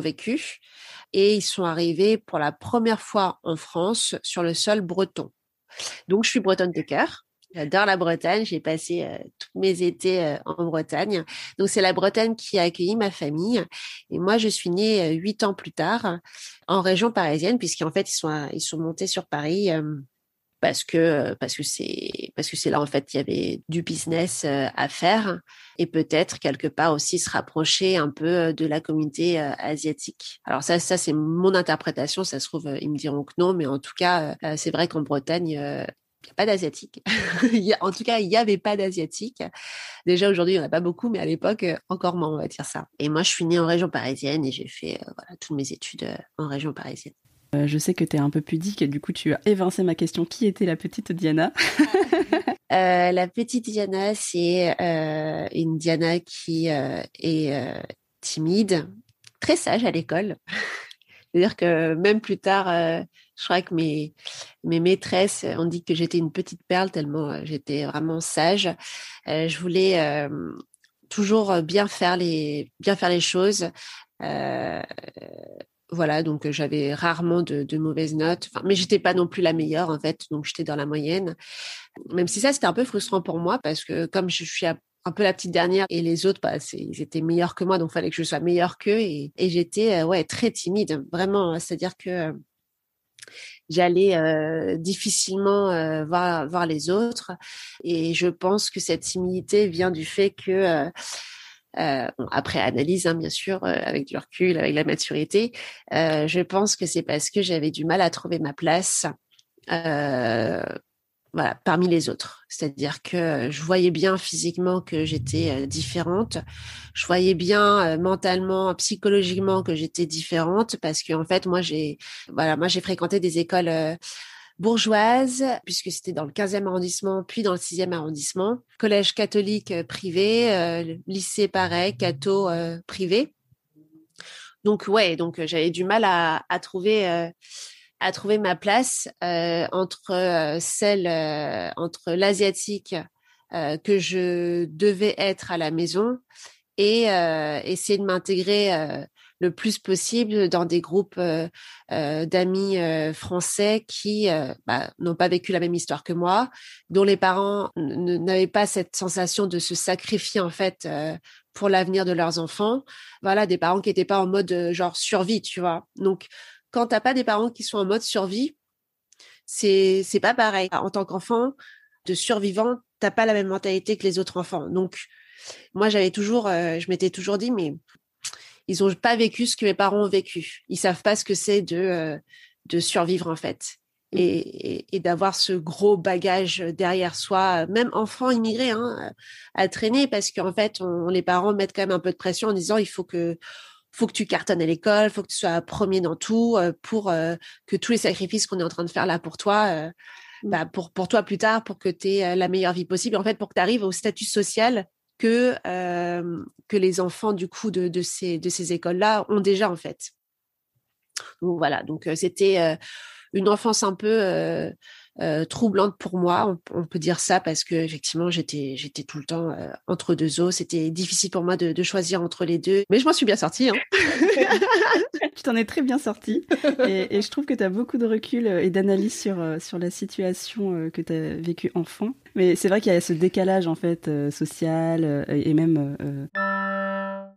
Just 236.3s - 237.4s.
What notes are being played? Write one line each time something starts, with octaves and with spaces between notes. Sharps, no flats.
G3 E6 A6